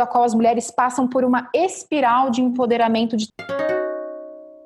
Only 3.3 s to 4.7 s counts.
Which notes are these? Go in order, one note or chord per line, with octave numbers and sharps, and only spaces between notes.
F5
C#4
D#4
F#4